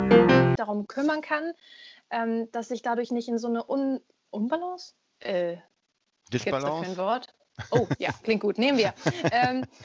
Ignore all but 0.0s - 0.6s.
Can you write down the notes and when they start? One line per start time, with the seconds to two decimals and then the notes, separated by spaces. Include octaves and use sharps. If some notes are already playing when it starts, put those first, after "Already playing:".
Already playing: C2
0.11 F3 A#3
0.28 C3 C4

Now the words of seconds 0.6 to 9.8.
darum kümmern kann, ähm, dass ich dadurch nicht in so eine un Unbalance? Äh, Disbalance? ein Wort? Oh, ja, klingt gut, nehmen wir. ähm,